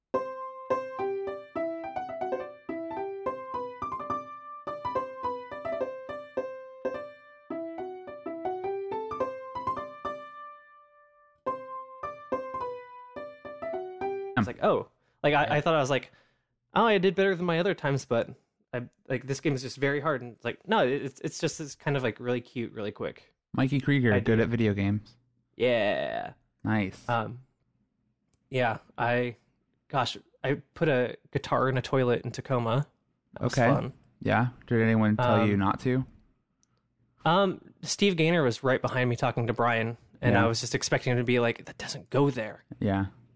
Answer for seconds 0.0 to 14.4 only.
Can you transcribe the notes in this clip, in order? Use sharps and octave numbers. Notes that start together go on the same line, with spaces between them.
C5 C6
C5 C6
G4 G5
D5
E4 E5
G5
F#5
E5
F#4 F#5
C5
D5
E4 E5
A5
G4 G5
C5 C6
B4 B5
D6
C6
D5 D6
D5 D6
D5 D6
B5
C5 C6
B4 B5
D5
E5
D5
C5
D5
C5
C5
D5
E4 E5
F#4 F#5
D5
E4 E5
F#4 F#5
G4 G5
A4 A5
D6
C5 C6
B5
C6
D5 D6
D5 D6
C5 C6
D5 D6
C5 C6
C6
B4 B5
D5
D5
E5
F#4 F#5
G4 G5